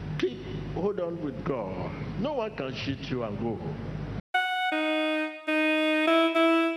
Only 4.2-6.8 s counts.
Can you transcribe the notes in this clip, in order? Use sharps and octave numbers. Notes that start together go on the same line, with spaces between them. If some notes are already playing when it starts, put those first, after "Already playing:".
F#5
D#4
D#4
E4
E4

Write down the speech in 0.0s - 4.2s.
keep hold on with God. No one can cheat you and go.